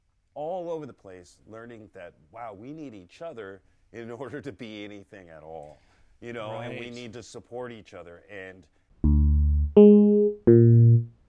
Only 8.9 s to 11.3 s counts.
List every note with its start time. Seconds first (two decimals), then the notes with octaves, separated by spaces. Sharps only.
9.04 D2
9.77 G#3
10.47 A#2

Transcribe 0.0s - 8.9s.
all over the place learning that wow we need each other in order to be anything at all you know and we need to support each other and